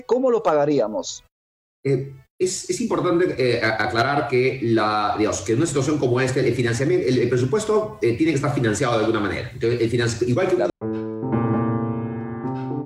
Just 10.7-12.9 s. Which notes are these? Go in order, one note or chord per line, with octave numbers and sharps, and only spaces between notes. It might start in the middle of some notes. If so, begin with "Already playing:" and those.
A2
C3
A#2
A2
A#2
C3
D3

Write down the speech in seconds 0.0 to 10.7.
¿Cómo lo pagaríamos? Eh, es, importante eh, aclarar que, la, digamos, que en una situación como esta, el financiamiento, el, presupuesto eh, tiene que estar financiado de alguna manera. igual que